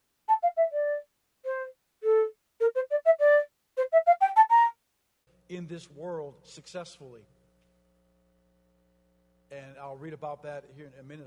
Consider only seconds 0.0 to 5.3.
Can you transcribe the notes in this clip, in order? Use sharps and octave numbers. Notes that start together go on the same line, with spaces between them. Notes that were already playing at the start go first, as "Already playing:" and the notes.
A5
F5
E5
D5
C5
A4
A#4
C5
D5
E5
D5
C5
E5
F5
G5
A5
A#5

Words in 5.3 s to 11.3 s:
in this world successfully. And I'll read about that here in a minute.